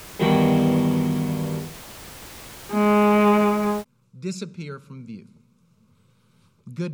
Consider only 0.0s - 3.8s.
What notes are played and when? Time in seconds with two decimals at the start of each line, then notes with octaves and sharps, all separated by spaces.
0.20 E2 G2 D#3 F#4 G5
2.72 G#3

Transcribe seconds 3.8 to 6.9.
disappear from view. Good